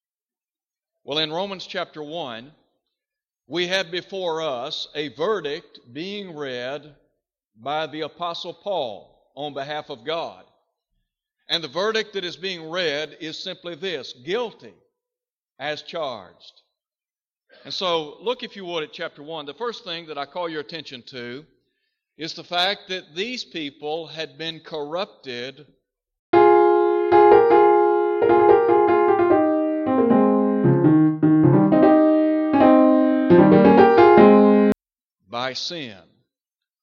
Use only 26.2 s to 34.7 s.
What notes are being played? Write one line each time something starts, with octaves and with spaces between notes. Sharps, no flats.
F4 G#4
F4 G#4
G4 A#4
F4 G#4
A#4
F4 G#4
G#4
G4 A#4
F4 G#4
F4 G#4
G4
F4
D#4 G4
C4
A#3
G#3 C4
C#3 F3
D#3
D#3
C#3 F3
D#3 G3
C4 D#4
D#4 G4
C#4
C4 D#4
F3
D#3 G3
G3 A#3
A#3 C#4
G4 A#4
F4 G#4
G#3 C4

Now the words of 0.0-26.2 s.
Well, in Romans chapter 1, we have before us a verdict being read by the Apostle Paul on behalf of God. And the verdict that is being read is simply this guilty as charged. And so, look if you would at chapter 1. The first thing that I call your attention to is the fact that these people had been corrupted